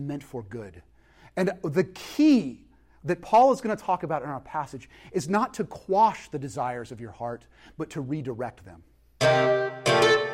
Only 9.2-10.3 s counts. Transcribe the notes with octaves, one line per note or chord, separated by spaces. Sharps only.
C3 D#3 A#3 G4
A#2 F3 A3 G4
A4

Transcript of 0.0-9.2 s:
meant for good. And the key that Paul is going to talk about in our passage is not to quash the desires of your heart, but to redirect them.